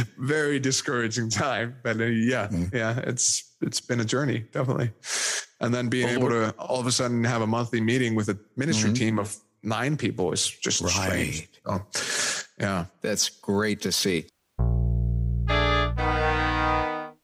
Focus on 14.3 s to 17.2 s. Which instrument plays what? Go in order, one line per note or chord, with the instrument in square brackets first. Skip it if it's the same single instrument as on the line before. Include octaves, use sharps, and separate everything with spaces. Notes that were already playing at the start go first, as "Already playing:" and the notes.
[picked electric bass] A#1
[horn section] A3 D4 G#4
D#3 B3